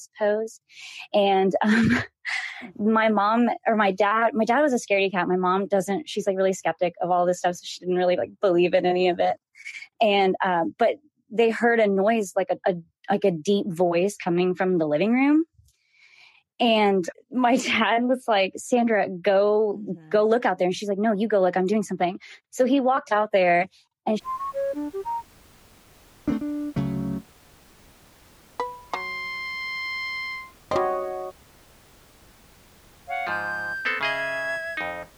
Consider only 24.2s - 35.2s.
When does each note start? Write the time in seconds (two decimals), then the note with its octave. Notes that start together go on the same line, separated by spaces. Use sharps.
24.25 C6
24.39 C#6
24.54 C#5
24.75 D4
24.93 G4
25.05 A#5
26.28 A3 A#3 C4 D4
26.41 D4
26.76 D2 C#3 F#3 A3
28.60 B4
28.93 F#3 C6
30.71 G3 C4 F#4 C#5 D#5
33.07 C#5 F5 F#5
33.27 G#2 F3 G6
33.85 B3 C4 A4
34.01 C#3 G#4 D#5 E5 G#6
34.77 F2 D#4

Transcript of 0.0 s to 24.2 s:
suppose. And, um, my mom or my dad, my dad was a scaredy cat. My mom doesn't, she's like really skeptic of all this stuff. So she didn't really like believe in any of it. And, um, but they heard a noise, like a, a like a deep voice coming from the living room. And my dad was like, Sandra, go, Mhm. go look out there. And she's like, no, you go look, I'm doing something. So he walked out there and